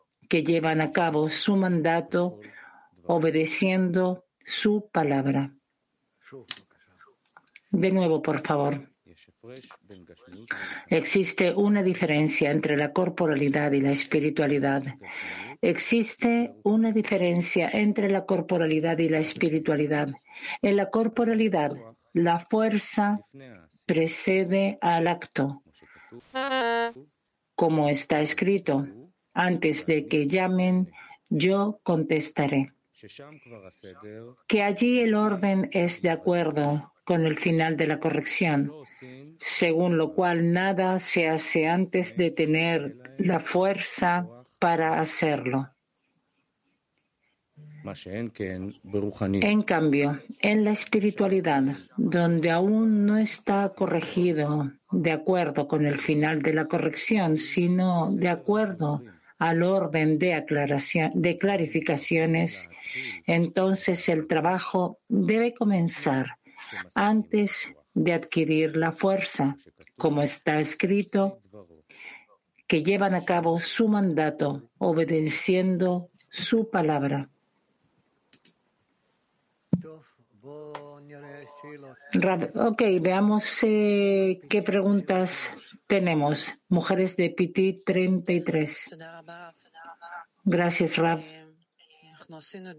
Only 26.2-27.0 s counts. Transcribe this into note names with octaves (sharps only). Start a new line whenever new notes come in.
C4
C#4
C4
A#3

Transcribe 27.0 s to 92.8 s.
como está escrito. Antes de que llamen, yo contestaré. Que allí el orden es de acuerdo con el final de la corrección, según lo cual nada se hace antes de tener la fuerza para hacerlo. En cambio, en la espiritualidad, donde aún no está corregido de acuerdo con el final de la corrección, sino de acuerdo al orden de, aclaración, de clarificaciones, entonces el trabajo debe comenzar antes de adquirir la fuerza, como está escrito, que llevan a cabo su mandato obedeciendo su palabra. Ok, veamos eh, qué preguntas tenemos. Mujeres de Piti 33. Gracias, Rab.